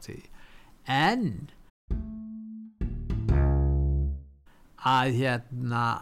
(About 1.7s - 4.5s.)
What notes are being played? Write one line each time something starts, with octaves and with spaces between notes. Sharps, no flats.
A3
D#1
A2
C#2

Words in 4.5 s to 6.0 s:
að hérna